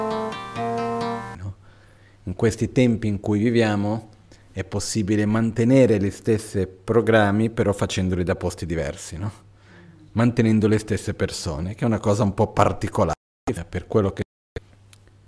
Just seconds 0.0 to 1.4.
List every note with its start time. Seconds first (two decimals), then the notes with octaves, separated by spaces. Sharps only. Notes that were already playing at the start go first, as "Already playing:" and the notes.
Already playing: A#2 A3 C4
0.11 G3
0.32 G4
0.55 A#2 A#3
0.78 C4
1.01 G3